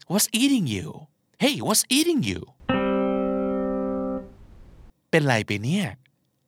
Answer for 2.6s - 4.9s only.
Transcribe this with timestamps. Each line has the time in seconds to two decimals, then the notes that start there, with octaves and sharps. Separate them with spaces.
2.69 G3 C4